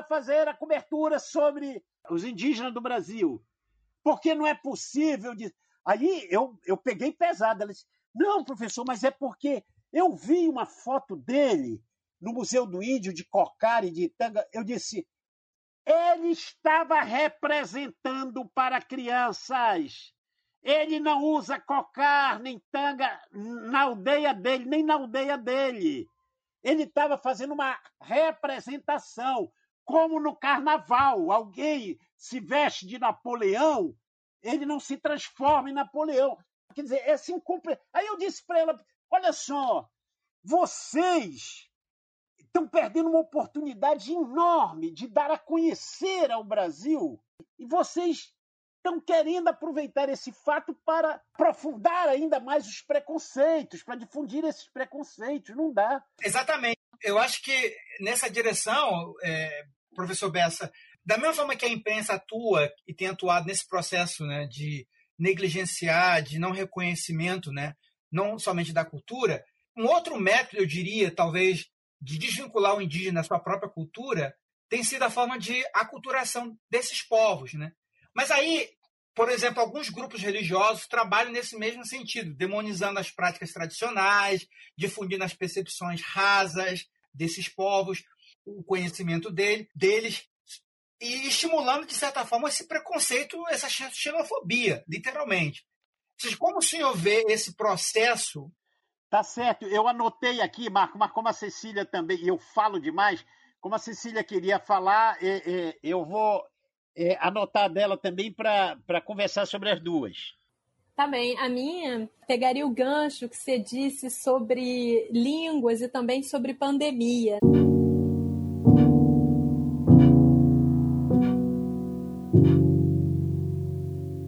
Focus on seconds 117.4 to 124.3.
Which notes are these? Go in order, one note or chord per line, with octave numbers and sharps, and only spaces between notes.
F#2 D3 A#3 C#4 F#4
E2 D3 A#3
E2 C#3 E3
F#3 B3 F#4
F#2 C#3 E3